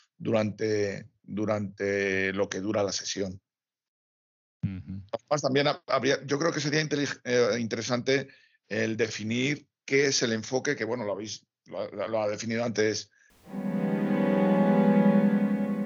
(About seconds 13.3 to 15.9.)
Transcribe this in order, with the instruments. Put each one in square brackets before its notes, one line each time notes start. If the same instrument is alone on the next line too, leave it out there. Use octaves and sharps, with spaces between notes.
[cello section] D#3 F3 G3 G#3 B3 C#4